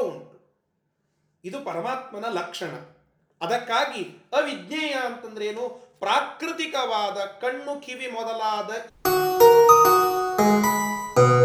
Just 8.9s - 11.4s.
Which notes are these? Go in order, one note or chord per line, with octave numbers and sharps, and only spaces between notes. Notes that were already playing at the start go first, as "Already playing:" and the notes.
F#4
A#4
D#6
F#4
G#3
B5
B2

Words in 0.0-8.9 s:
ಉಂಟು. ಇದು ಪರಮಾತ್ಮನ ಲಕ್ಷಣ. ಅದಕ್ಕಾಗಿ ಅವಿಜ್ಞೇಯ ಅಂತಂದ್ರೇನು ಪ್ರಾಕೃತಿಕವಾದ ಕಣ್ಣು, ಕಿವಿ ಮೊದಲಾದ